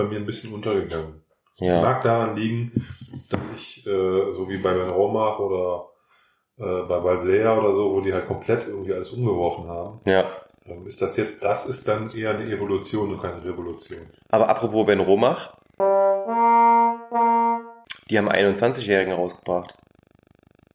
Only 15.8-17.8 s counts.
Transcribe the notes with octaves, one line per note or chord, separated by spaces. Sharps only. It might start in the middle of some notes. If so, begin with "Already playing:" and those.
Already playing: G3
A#3
A#3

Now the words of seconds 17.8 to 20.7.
die haben einen 21-Jährigen rausgebracht.